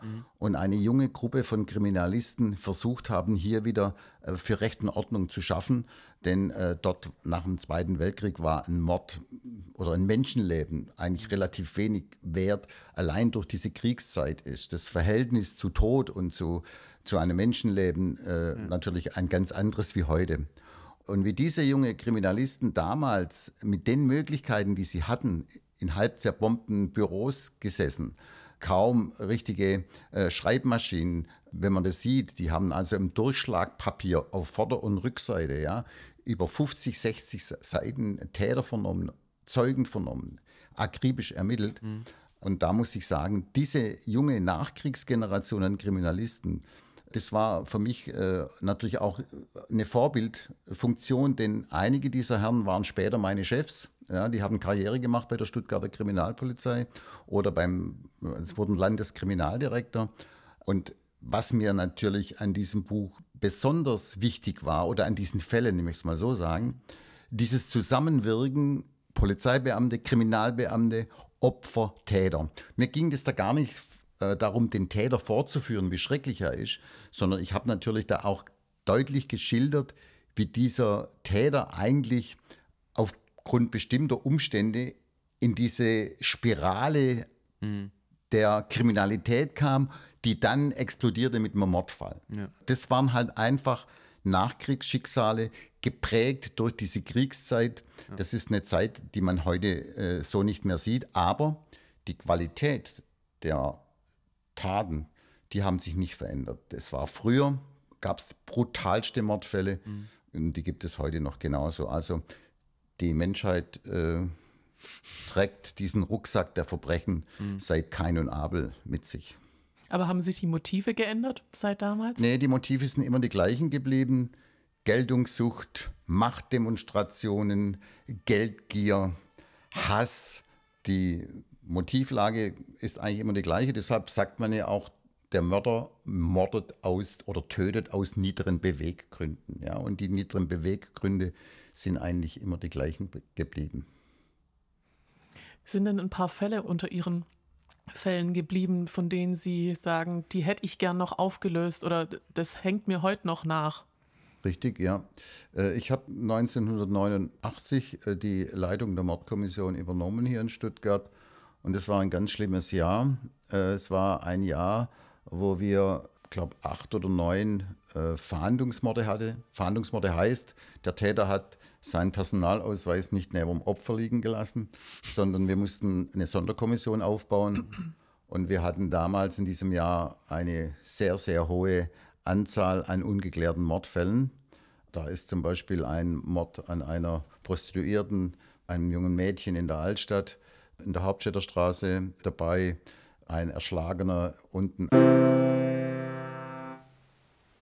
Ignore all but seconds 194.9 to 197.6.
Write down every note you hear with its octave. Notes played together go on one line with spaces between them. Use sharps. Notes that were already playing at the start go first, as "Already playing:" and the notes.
C3 E3 C4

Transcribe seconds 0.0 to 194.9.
mhm. und eine junge Gruppe von Kriminalisten versucht haben, hier wieder äh, für Recht und Ordnung zu schaffen. Denn äh, dort nach dem Zweiten Weltkrieg war ein Mord oder ein Menschenleben eigentlich relativ wenig wert, allein durch diese Kriegszeit ist. Das Verhältnis zu Tod und zu, zu einem Menschenleben mhm. natürlich ein ganz anderes wie heute. Und wie diese junge Kriminalisten damals mit den Möglichkeiten, die sie hatten, in halb zerbombten Büros gesessen, kaum richtige äh, Schreibmaschinen, wenn man das sieht, die haben also im Durchschlagpapier auf Vorder- und Rückseite, ja, über 50, 60 Seiten Täter vernommen, Zeugen vernommen, akribisch ermittelt. Mhm. Und da muss ich sagen, diese junge Nachkriegsgeneration an Kriminalisten, das war für mich äh, natürlich auch eine Vorbildfunktion, denn einige dieser Herren waren später meine Chefs. Ja, die haben Karriere gemacht bei der Stuttgarter Kriminalpolizei oder beim, es wurden Landeskriminaldirektor. Und was mir natürlich an diesem Buch besonders wichtig war oder an diesen Fällen, ich möchte es mal so sagen, dieses Zusammenwirken Polizeibeamte, Kriminalbeamte, Opfer, Täter. Mir ging das da gar nicht äh, darum, den Täter vorzuführen, wie schrecklich er ist, sondern ich habe natürlich da auch deutlich geschildert, wie dieser Täter eigentlich aufgrund bestimmter Umstände in diese Spirale mhm. der Kriminalität kam, die dann explodierte mit einem Mordfall. Ja. Das waren halt einfach Nachkriegsschicksale, geprägt durch diese Kriegszeit. Ja. Das ist eine Zeit, die man heute äh, so nicht mehr sieht, aber die Qualität der Taten, die haben sich nicht verändert. Es war früher, gab es brutalste Mordfälle mhm. und die gibt es heute noch genauso. Also die Menschheit äh, trägt diesen Rucksack der Verbrechen mhm. seit Kain und Abel mit sich. Aber haben sich die Motive geändert seit damals? Nee, die Motive sind immer die gleichen geblieben. Geltungssucht, Machtdemonstrationen, Geldgier, Hass, die Motivlage ist eigentlich immer die gleiche. Deshalb sagt man ja auch, der Mörder mordet aus oder tötet aus niederen Beweggründen. Ja, und die niederen Beweggründe sind eigentlich immer die gleichen geblieben. Sind denn ein paar Fälle unter Ihren Fällen geblieben, von denen Sie sagen, die hätte ich gern noch aufgelöst oder das hängt mir heute noch nach? Richtig, ja. Äh, ich habe 1989 äh, die Leitung der Mordkommission übernommen hier in Stuttgart und es war ein ganz schlimmes Jahr. Äh, es war ein Jahr, wo wir, glaube acht oder neun äh, Fahndungsmorde hatten. Fahndungsmorde heißt, der Täter hat seinen Personalausweis nicht neben dem Opfer liegen gelassen, sondern wir mussten eine Sonderkommission aufbauen. Und wir hatten damals in diesem Jahr eine sehr, sehr hohe Anzahl an ungeklärten Mordfällen. Da ist zum Beispiel ein Mord an einer Prostituierten, einem jungen Mädchen in der Altstadt in der Hauptstädter Straße dabei, ein Erschlagener unten